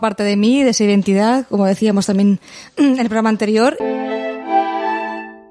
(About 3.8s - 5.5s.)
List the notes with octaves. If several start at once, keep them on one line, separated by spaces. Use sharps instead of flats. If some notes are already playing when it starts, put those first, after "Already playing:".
Already playing: A3 C4 A4
E5
A3 E4 G4 G5
A5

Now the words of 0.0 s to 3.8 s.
parte de mí, de esa identidad, como decíamos también en el programa anterior,